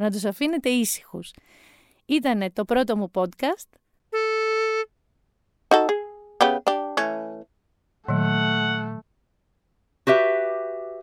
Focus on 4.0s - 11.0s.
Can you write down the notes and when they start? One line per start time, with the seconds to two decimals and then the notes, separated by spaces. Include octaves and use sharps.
4.13 A4
5.71 D#4 F#4 A4
5.89 G#4
6.41 C#3 B3 G4
6.67 D4 G4
6.97 E3 A3 C#4
8.08 A#2 D#3 F#3 A3 F#5
10.07 F#4 G4 B4 E5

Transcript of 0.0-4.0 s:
Να τους αφήνετε ήσυχους. Ήτανε το πρώτο μου podcast.